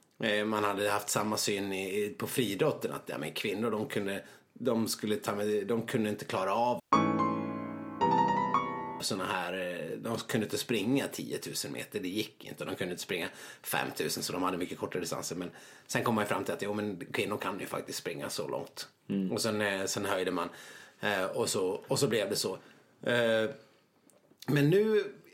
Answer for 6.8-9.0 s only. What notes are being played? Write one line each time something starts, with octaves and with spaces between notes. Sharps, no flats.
G#2 E3 A3 C#4 C#6
C6
C3 E3 G3 B3 A#5
A5
A#5
A#5
B5
C#6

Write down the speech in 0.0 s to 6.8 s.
man hade haft samma syn i, på friidrotten. Att ja, men kvinnor de kunde, de, skulle ta med, de kunde inte klara av